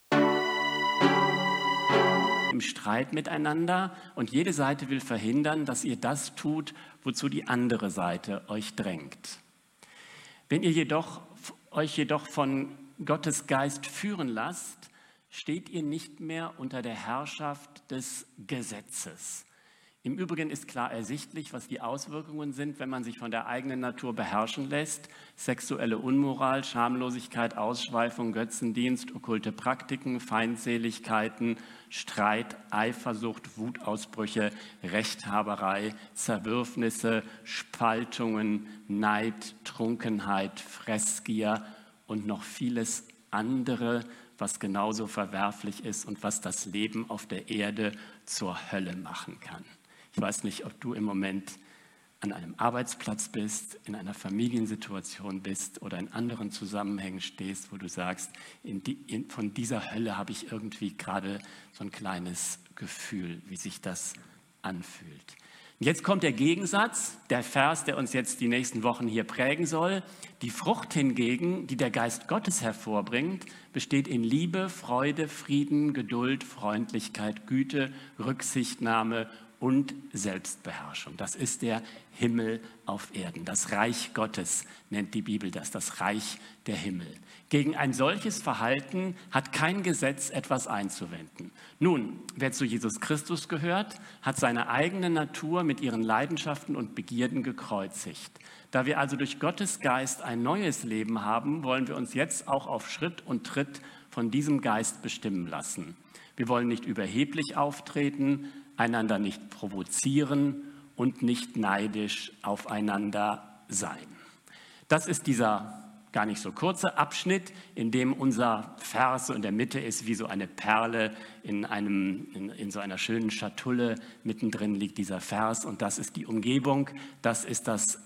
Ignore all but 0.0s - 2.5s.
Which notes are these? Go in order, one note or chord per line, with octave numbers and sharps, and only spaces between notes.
D3 A3 D4 F#4 B5
D3 F#3 C#4 G4
C#3 F#3 A3 C#4 G4 B5